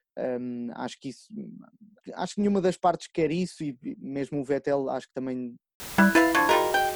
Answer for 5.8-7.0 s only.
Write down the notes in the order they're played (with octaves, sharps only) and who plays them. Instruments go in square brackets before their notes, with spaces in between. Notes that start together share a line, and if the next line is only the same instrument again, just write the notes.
[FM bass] G3 [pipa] E4 [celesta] F#6 G#6
[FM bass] E4 [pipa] B4 E5 F5 [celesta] A6
[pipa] D3 F3 D4 [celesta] C#6 G#6
[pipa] G3 F4 A#4 [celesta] F#4 G#4 D#5
[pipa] G5